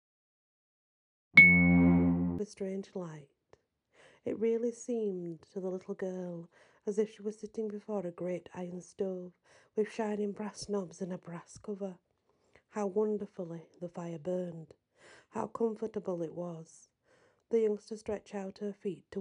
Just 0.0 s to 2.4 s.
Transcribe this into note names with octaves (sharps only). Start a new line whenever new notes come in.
F2 C#7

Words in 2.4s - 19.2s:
a strange light. It really seemed to the little girl as if she was sitting before a great iron stove with shining brass knobs and a brass cover. How wonderfully the fire burned! How comfortable it was! The youngster stretched out her feet to